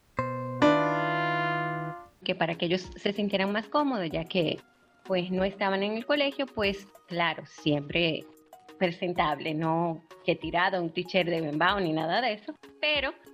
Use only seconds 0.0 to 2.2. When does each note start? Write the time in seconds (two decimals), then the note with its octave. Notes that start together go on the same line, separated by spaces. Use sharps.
0.19 B2 C5
0.62 D#3 D4 E4 F4 B4